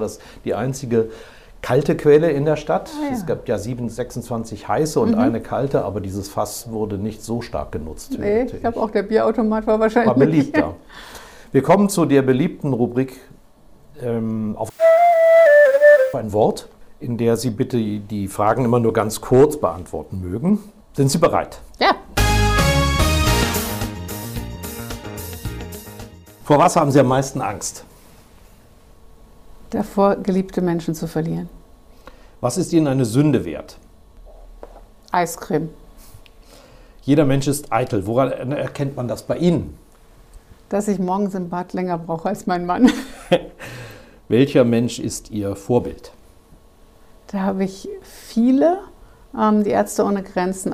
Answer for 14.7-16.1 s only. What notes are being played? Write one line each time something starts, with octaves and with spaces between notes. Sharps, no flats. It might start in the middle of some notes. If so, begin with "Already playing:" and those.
E5
F5
E5
D5
C5
C#5
D5
C5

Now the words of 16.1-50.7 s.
ein Wort, in der Sie bitte die Fragen immer nur ganz kurz beantworten mögen. Sind Sie bereit? Ja. Vor was haben Sie am meisten Angst? Davor, geliebte Menschen zu verlieren. Was ist Ihnen eine Sünde wert? Eiscreme. Jeder Mensch ist eitel. Woran erkennt man das bei Ihnen? Dass ich morgens im Bad länger brauche als mein Mann. Welcher Mensch ist Ihr Vorbild? Da habe ich viele, ähm, die Ärzte ohne Grenzen